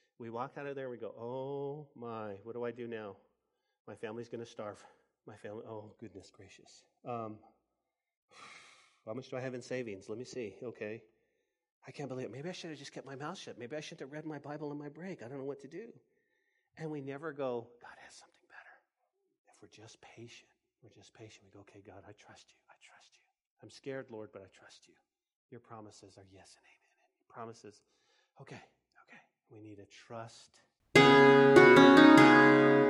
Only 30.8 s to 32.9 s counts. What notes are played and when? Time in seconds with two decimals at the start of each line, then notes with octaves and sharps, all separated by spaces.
30.95 C#3 B3 G#4
31.56 B2 B3 F#4
31.76 C#4
31.97 D#4
32.17 C#3 G#3 B3 G#4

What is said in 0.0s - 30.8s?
We walk out of there and we go, oh my, what do I do now? My family's going to starve. My family, oh goodness gracious. Um, how much do I have in savings? Let me see. Okay. I can't believe it. Maybe I should have just kept my mouth shut. Maybe I shouldn't have read my Bible in my break. I don't know what to do. And we never go, God has something. If we're just patient, we're just patient. We go, okay, God, I trust you. I trust you. I'm scared, Lord, but I trust you. Your promises are yes and amen. And your promises, okay, okay. We need to trust